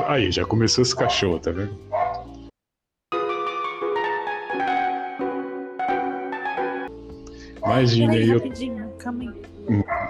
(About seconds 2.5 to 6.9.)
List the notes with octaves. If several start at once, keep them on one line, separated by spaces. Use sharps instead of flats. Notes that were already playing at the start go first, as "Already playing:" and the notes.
F4 G#4 B4 D#6
D6
D6
C#6
F4 G#4 B4
A#5
A5
G#5
C#4 F#4 B4 G#5
G5
F#5
G5
C#4 F#4 B4
F#5
C#4 F#4 B4 G5
A5
G#5
C#4 F#4 B4 G5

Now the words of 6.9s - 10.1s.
Imagina aí, eu... calma aí.